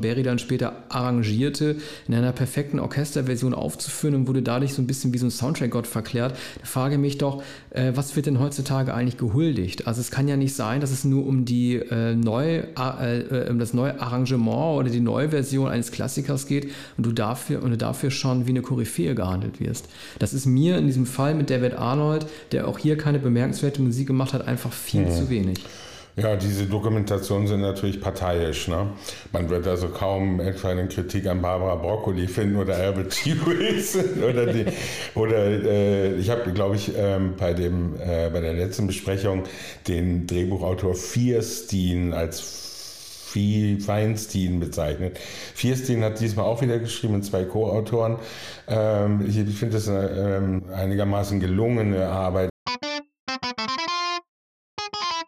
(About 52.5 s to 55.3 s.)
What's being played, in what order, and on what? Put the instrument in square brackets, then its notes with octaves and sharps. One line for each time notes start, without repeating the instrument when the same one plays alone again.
[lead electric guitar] B3
D4
C4
B3
A3
C4
E4
F4
G#4
G#4
F4
E4